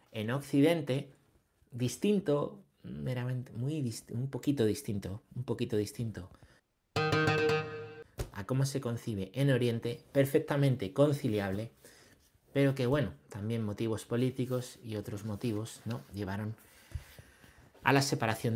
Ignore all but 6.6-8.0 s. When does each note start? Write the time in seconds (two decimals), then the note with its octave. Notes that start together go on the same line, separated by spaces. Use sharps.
6.96 D#3
7.12 D#3
7.27 D#3
7.38 D#3
7.49 D#3